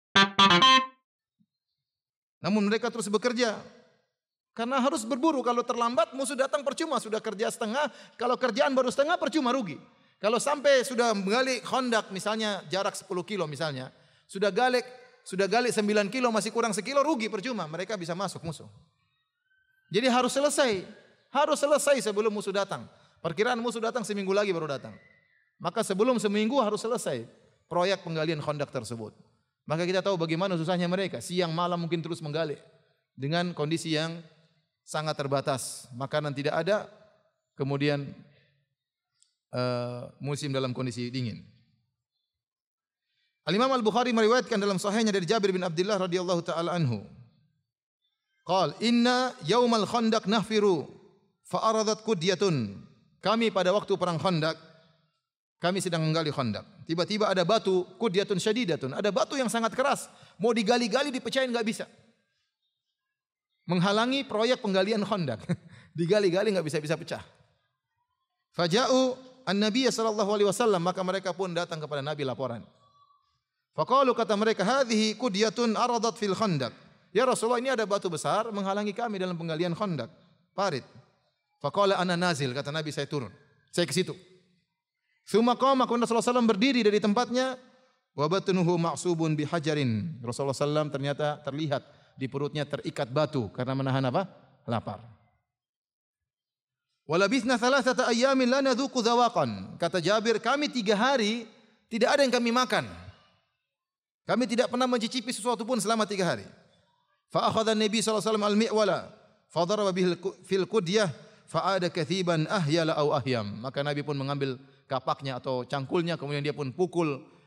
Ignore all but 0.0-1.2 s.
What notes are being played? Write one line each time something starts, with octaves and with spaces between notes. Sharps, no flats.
G3
G3
F3
C4